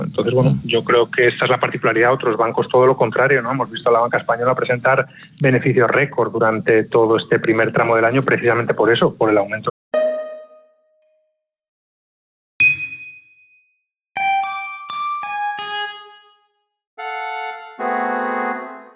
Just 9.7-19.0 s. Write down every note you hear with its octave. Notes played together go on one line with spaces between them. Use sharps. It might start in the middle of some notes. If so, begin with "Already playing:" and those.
D#5
D#7
G5
D6
D6
G#5
G#4
A4 F5 F#5
A3 B3 C4 F#4 G#4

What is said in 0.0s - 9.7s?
Entonces, bueno, yo creo que esta es la particularidad de otros bancos, todo lo contrario, ¿no? Hemos visto a la banca española presentar beneficios récord durante todo este primer tramo del año, precisamente por eso, por el aumento